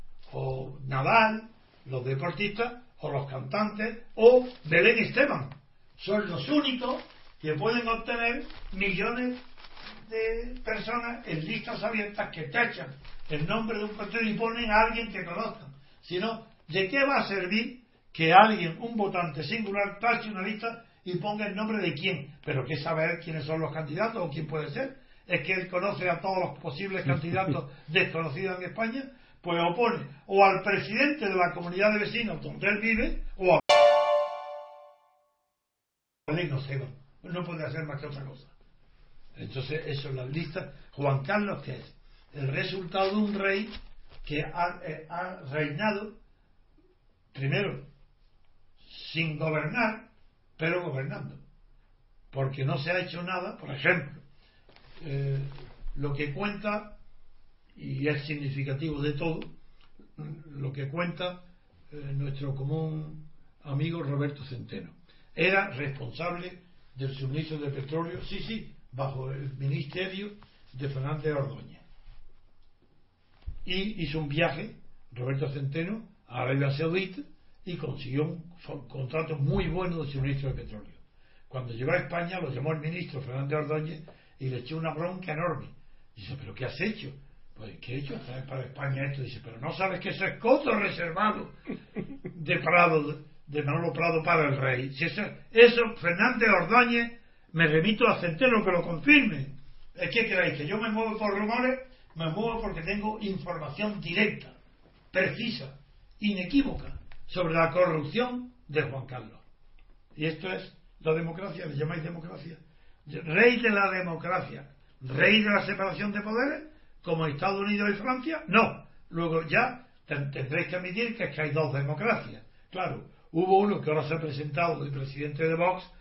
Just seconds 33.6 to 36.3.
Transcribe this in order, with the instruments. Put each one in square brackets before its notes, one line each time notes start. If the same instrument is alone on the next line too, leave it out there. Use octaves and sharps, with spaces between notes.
[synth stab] D5 F5 F#5 A5 C6 C#6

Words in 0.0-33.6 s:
o Nadal, los deportistas, o los cantantes, o Belén Esteban. Son los únicos que pueden obtener millones de personas en listas abiertas que tachan el nombre de un partido y ponen a alguien que conozcan. Sino, ¿de qué va a servir que alguien, un votante singular, tache una lista y ponga el nombre de quién? Pero que saber quiénes son los candidatos o quién puede ser. Es que él conoce a todos los posibles candidatos desconocidos en España, pues opone o al presidente de la comunidad de vecinos donde él vive o a